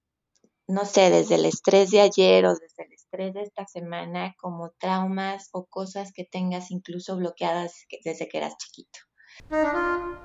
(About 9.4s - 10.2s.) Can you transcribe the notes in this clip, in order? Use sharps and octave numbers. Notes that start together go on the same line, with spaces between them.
D#4
D4
F4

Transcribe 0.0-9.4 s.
no sé, desde el estrés de ayer o desde el estrés de esta semana como traumas o cosas que tengas incluso bloqueadas desde que eras chiquito.